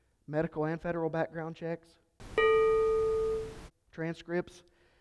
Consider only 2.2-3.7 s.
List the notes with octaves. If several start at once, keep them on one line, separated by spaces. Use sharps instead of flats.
A4